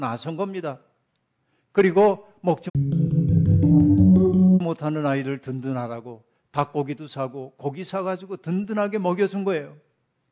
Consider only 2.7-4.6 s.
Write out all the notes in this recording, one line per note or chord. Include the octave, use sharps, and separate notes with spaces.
C#3
E3
C#3
G2
E3
D4
G2
F#3
F#4
F#3